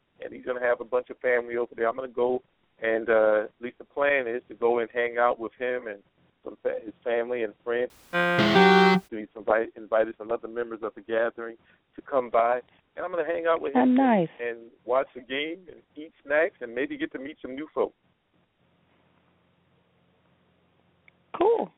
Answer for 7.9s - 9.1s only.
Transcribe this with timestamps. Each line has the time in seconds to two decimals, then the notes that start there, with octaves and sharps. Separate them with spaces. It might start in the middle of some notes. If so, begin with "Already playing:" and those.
8.14 F3
8.39 G#3 E4
8.55 F#3 G4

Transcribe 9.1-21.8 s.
And he's invite, invited some other members of the gathering to come by, and I'm going to hang out with him nice. and watch the game and eat snacks and maybe get to meet some new folks. Cool.